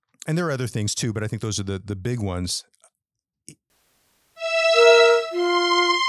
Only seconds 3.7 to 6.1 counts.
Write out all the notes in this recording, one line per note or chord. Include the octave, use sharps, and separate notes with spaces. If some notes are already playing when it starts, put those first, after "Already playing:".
E5 E6
A#4
F4 C6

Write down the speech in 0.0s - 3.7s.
and there are other things too, but I think those are the the big ones.